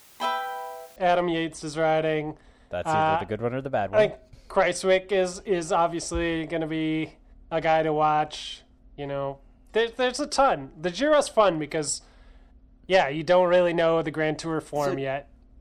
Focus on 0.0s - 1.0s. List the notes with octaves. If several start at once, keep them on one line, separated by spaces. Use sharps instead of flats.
B4 E5 G5 B5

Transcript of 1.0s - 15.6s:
Ad- Adam Yates is riding. That's Uh, either the good one or the bad one. I one. think Kruijswijk is is obviously going to be a guy to watch. You know, there, there's a ton. The Giro's fun because, yeah, you don't really know the Grand Tour form So- yet.